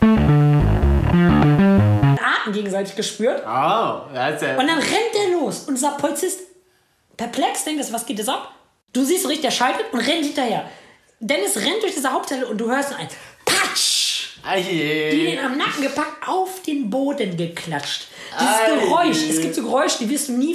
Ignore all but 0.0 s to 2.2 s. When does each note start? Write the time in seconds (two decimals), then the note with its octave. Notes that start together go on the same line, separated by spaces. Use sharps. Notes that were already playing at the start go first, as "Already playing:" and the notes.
0.02 A3
0.17 D2
0.28 D3
0.60 G#1
0.82 C#2
1.00 D1
1.13 F3
1.29 D2
1.44 D3
1.59 G3
1.78 G#2
2.03 C#3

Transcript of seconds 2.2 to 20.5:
Atem gegenseitig gespürt. Oh, it. Und dann rennt der los und sagt Polizist, perplex, denkt das, was geht das ab? Du siehst so richtig, der schaltet und rennt hinterher. Dennis rennt durch diese Hauptteile und du hörst ein Patsch! Aje. die den am Nacken gepackt, auf den Boden geklatscht. Dieses Ei. Geräusch, es gibt so Geräusche, die wirst du nie